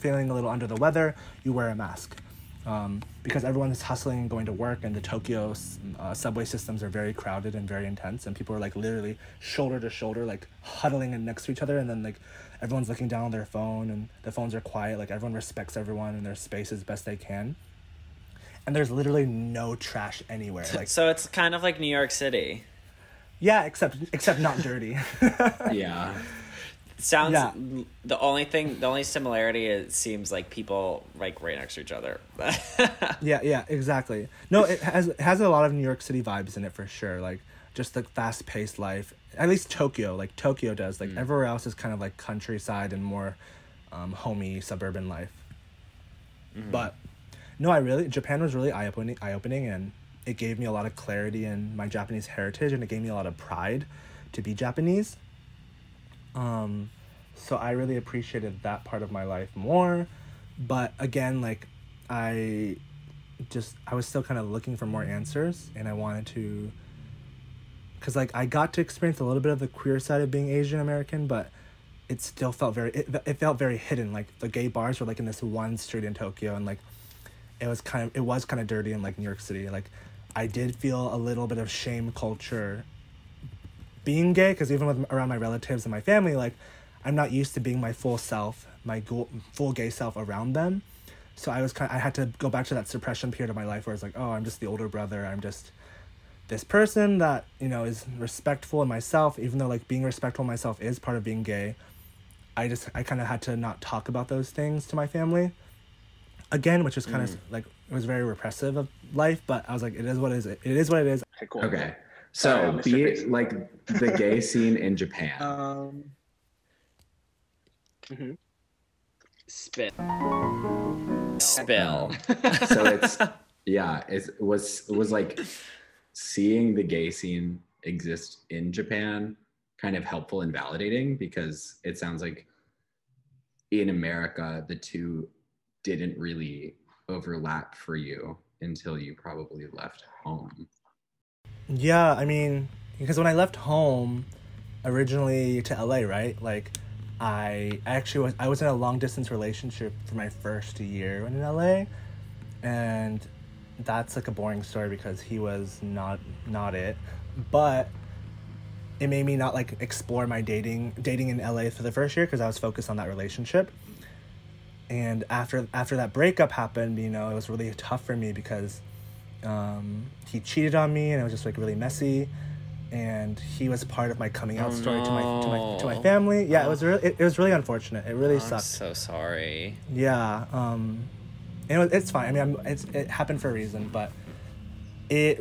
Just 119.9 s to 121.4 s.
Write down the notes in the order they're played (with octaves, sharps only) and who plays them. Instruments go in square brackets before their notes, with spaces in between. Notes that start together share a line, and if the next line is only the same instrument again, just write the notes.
[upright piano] F3
A#5
C#4 B5
G#3
C#6
A#2 B5
G#3 D#4
D#3
F#3 B3 D#4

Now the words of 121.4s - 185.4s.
Spill. so it's yeah it was it was like seeing the gay scene exist in japan kind of helpful and validating because it sounds like in america the two didn't really overlap for you until you probably left home Yeah, I mean, because when I left home originally to LA, right? Like I actually was I was in a long distance relationship for my first year in LA and that's like a boring story because he was not not it. But it made me not like explore my dating dating in LA for the first year because I was focused on that relationship. And after after that breakup happened, you know, it was really tough for me because um, he cheated on me and it was just like really messy. And he was part of my coming out Oh, story to my to my to my family. Yeah it was really it, it was really unfortunate. It really I'm sucked. so sorry. yeah um and it was, it's fine. I mean I'm, it's it happened for a reason but it